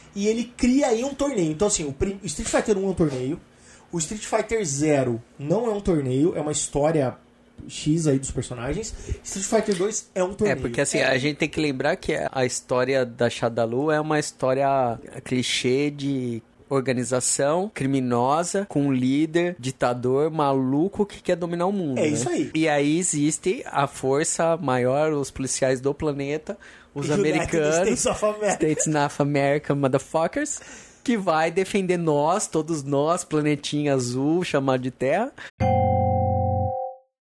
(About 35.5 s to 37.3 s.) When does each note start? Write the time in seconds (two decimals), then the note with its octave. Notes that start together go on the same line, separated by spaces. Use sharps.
35.60 F#2 A#2 A3 C5 F#5 G5